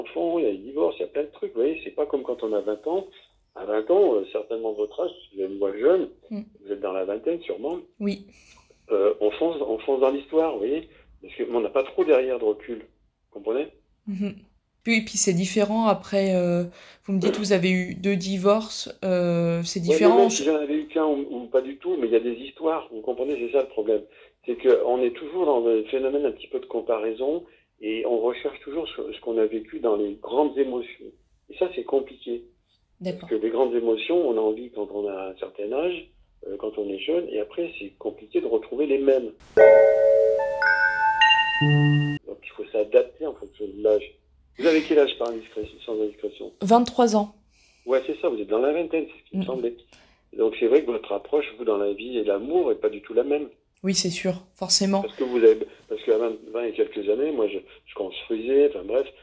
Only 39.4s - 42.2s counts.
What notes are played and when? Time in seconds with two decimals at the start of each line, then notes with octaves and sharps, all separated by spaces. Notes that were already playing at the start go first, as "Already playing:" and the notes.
39.57 A4 C#5 D#5
40.39 A5
40.62 F#6 G6
41.21 A#6 F7
41.61 D3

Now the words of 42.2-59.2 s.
Donc, il faut s'adapter en fonction de l'âge. Vous avez quel âge par indiscrétion, sans indiscrétion? 23 ans. Ouais, c'est ça, vous êtes dans la vingtaine, c'est ce qui me mm. semblait. Donc, c'est vrai que votre approche, vous, dans la vie et l'amour, n'est pas du tout la même. Oui, c'est sûr, forcément. Parce que vous avez, parce qu'à 20, et quelques années, moi, je, je construisais, enfin bref,